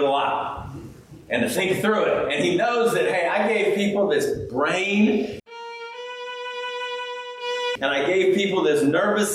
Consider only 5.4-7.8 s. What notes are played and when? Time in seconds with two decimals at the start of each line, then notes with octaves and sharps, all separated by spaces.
5.48 A#4
5.95 B4
7.40 B4